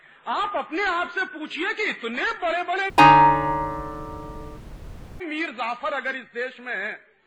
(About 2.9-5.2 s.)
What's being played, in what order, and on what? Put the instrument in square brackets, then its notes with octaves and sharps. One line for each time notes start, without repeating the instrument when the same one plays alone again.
[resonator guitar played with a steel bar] D3 D#4 C#5 G#5 A#5